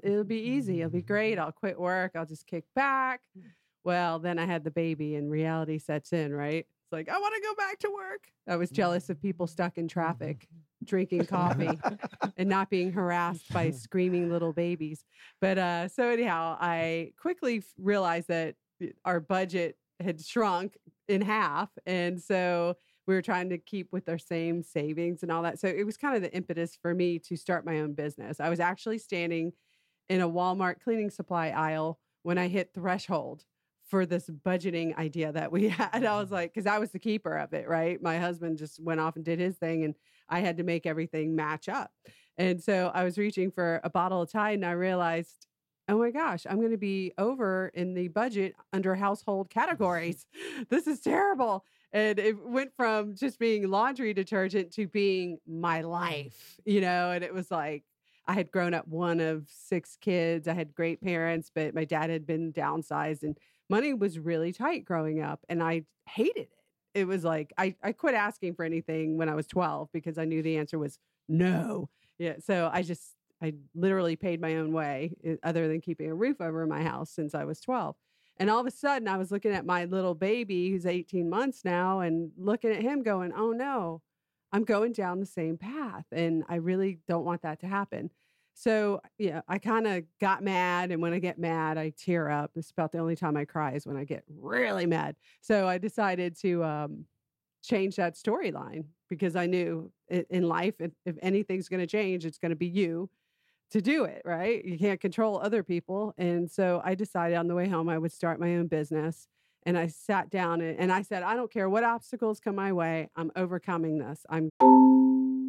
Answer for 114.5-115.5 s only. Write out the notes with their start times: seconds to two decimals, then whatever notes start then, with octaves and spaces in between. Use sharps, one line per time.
114.60 C4 G4 C5 A5 A#5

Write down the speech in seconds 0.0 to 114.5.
it'll be easy. It'll be great. I'll quit work. I'll just kick back. Well, then I had the baby and reality sets in, right? It's like, I want to go back to work. I was jealous of people stuck in traffic, drinking coffee and not being harassed by screaming little babies. But uh, so anyhow, I quickly realized that our budget had shrunk in half, and so we were trying to keep with our same savings and all that. So it was kind of the impetus for me to start my own business. I was actually standing in a Walmart cleaning supply aisle when I hit threshold for this budgeting idea that we had. I was mm. like, because I was the keeper of it, right? My husband just went off and did his thing, and I had to make everything match up. And so I was reaching for a bottle of Tide, and I realized oh my gosh, I'm going to be over in the budget under household categories. this is terrible. And it went from just being laundry detergent to being my life, you know, and it was like, I had grown up one of six kids. I had great parents, but my dad had been downsized and money was really tight growing up. And I hated it. It was like, I, I quit asking for anything when I was 12 because I knew the answer was no. Yeah. So I just, I literally paid my own way, eh, other than keeping a roof over my house since I was 12. And all of a sudden, I was looking at my little baby who's 18 months now and looking at him going, oh no, I'm going down the same path. And I really don't want that to happen. So, yeah, I kind of got mad. And when I get mad, I tear up. It's about the only time I cry is when I get really mad. So I decided to um, change that storyline because I knew in life, if, if anything's going to change, it's going to be you to do it, right? You can't control other people. And so I decided on the way home I would start my own business. And I sat down and, I said, I don't care what obstacles come my way, I'm overcoming this. I'm